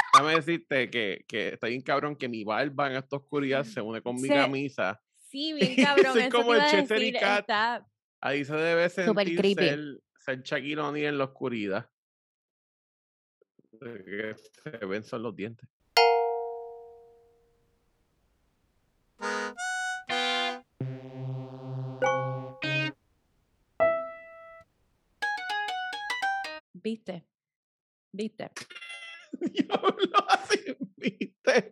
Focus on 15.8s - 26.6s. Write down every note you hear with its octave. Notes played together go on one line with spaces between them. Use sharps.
A#4 F5 F#5 G#5 A#5
G#3 B3 A#4
F#5
B3 F4 G5
C3
C5 G#5 C#6
C#3 D#4
E5
G#5
F#5
G#4
F#5
G#5
B5
G5
D#4